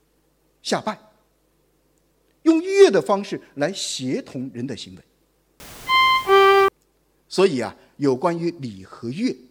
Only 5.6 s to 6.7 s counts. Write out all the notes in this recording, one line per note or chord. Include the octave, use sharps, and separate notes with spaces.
C6
G4